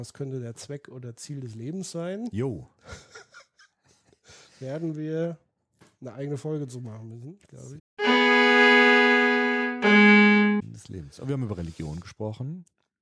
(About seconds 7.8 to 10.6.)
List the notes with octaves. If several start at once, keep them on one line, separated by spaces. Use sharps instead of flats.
B3 G#4
G#3